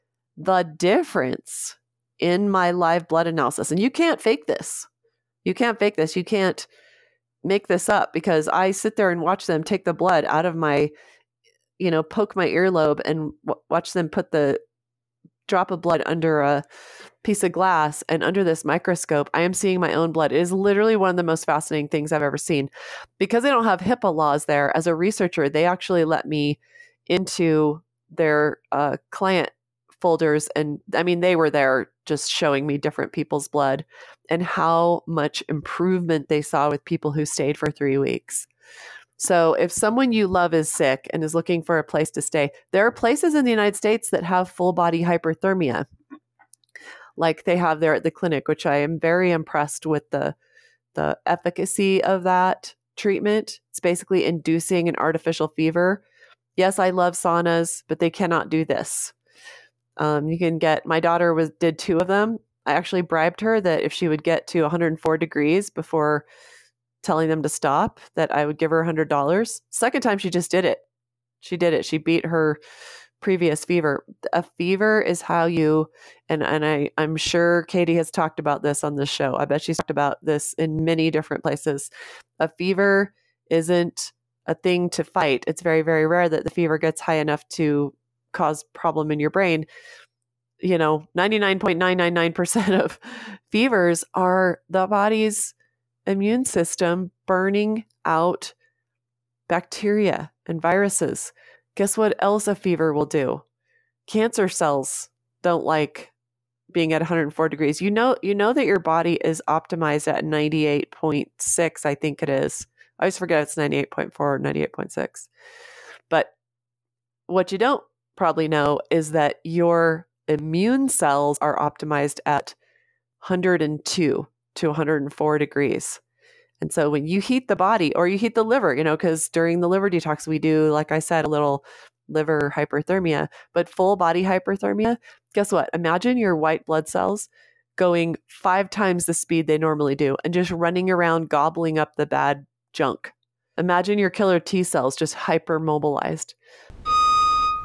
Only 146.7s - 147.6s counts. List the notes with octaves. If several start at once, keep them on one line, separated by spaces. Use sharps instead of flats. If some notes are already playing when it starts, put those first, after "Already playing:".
D#6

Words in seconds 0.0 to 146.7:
The difference in my live blood analysis. And you can't fake this. You can't fake this. You can't make this up because I sit there and watch them take the blood out of my, you know, poke my earlobe and w- watch them put the drop of blood under a piece of glass and under this microscope i am seeing my own blood it is literally one of the most fascinating things i've ever seen because they don't have hipaa laws there as a researcher they actually let me into their uh, client folders and i mean they were there just showing me different people's blood and how much improvement they saw with people who stayed for three weeks. So if someone you love is sick and is looking for a place to stay there are places in the united states that have full body hyperthermia. Like they have there at the clinic which i am very impressed with the the efficacy of that treatment. It's basically inducing an artificial fever. Yes i love saunas but they cannot do this um, you can get my daughter was did two of them. I actually bribed her that if she would get to 104 degrees before telling them to stop, that I would give her $100. Second time she just did it. She did it. She beat her previous fever. A fever is how you and and I I'm sure Katie has talked about this on the show. I bet she's talked about this in many different places. A fever isn't a thing to fight. It's very very rare that the fever gets high enough to cause problem in your brain. You know, 99.999% of fevers are the body's immune system burning out bacteria and viruses. Guess what else a fever will do? Cancer cells don't like being at 104 degrees. You know, you know that your body is optimized at 98.6, I think it is. I always forget it's 98.4 or 98.6. But what you don't probably know is that your immune cells are optimized at 102 to 104 degrees. And so when you heat the body or you heat the liver, you know, because during the liver detox, we do, like I said, a little liver hyperthermia, but full body hyperthermia, guess what? Imagine your white blood cells going five times the speed they normally do and just running around gobbling up the bad junk. Imagine your killer T cells just hypermobilized.